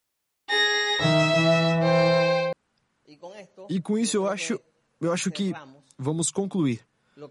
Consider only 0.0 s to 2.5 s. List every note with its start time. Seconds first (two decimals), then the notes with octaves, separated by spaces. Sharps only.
0.50 G#4 A#6
1.01 D#3 E5
1.35 E3
1.82 C5 G5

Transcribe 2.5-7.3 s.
E com isso eu acho, eu acho que vamos concluir